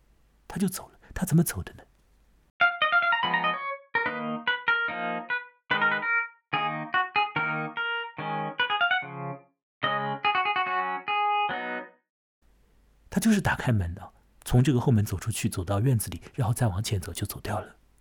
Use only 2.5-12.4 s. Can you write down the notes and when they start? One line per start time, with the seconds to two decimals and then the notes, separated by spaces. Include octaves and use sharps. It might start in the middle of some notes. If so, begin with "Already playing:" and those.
2.61 F5
2.82 D#5
2.92 F5
3.02 F5
3.12 A#5
3.23 F3 G#3 B3 B5
3.34 A#5
3.44 D#5
3.54 C#5
3.95 A#4
4.06 D#3 A#3 D#4 B4
4.48 B4
4.68 A#4
4.88 F3 A#3 D#4
5.30 B4
5.71 D#3 G#3 D#4 B4
5.82 A#4
5.92 B4
6.02 A#4
6.53 D#3 A#3 D#4 G#4
6.94 F#4
7.16 G#4
7.36 D#3 A#3 D#4 A#4
7.77 A#4
8.18 D#3 G#3 C#4
8.60 B4
8.70 G#4
8.81 F5
8.91 F#5
9.02 C#3 F3
9.83 C#3 G#3 C#4 D#5
10.25 G#4
10.35 F#4
10.45 G#4
10.56 F#4
10.66 F#3 C#4 F#4
11.08 G#4
11.49 F#3 B3 D#4